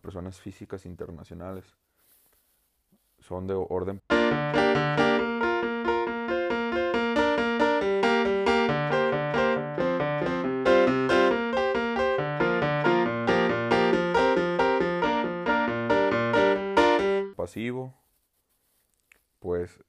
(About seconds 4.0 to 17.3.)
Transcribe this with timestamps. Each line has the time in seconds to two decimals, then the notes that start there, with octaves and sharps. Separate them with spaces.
4.10 A#3 D4 F4
4.31 D3
4.54 A#3 D4 G4
4.75 D3
4.97 A#3 D4 G4
5.19 A#3
5.41 F4 A#4
5.63 A#3
5.85 F4 A#4
6.07 A#3
6.28 F4 C5
6.50 A#3
6.72 F4 C5
6.94 A#3
7.16 D4 A#4
7.38 A#3
7.60 D4 A#4
7.81 G3
8.03 A#3 G4
8.25 G3
8.46 A#3 G4
8.69 D3
8.90 A#3 G4 C5
9.12 D3
9.34 A#3 G4 C5
9.56 D3
9.78 F3 C4
10.00 D3
10.22 F3 C4
10.44 C3
10.65 G3 C4 F4 C5
10.87 C3
11.09 G3 C4 F4 C5
11.31 A#3
11.53 G4 C5
11.75 A#3
11.96 G4 C5
12.18 D3
12.40 F3 A#3 F4 A#4
12.62 D3
12.84 F3 A#3 F4 A#4
13.06 A#2
13.27 F3 A#3 G4
13.49 A#2
13.71 F3 A#3 G4
13.93 F3
14.14 C4 G4 A#4
14.36 F3
14.59 C4 G4 A#4
14.80 F3
15.02 A#3 D4 A#4
15.24 F3
15.46 A#3 D4 A#4
15.67 A#2
15.90 G3 D4 A#4
16.11 A#2
16.33 G3 D4 A#4
16.56 G3
16.77 D4 F4 A#4
16.99 G3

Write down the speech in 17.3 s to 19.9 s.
pasivo, pues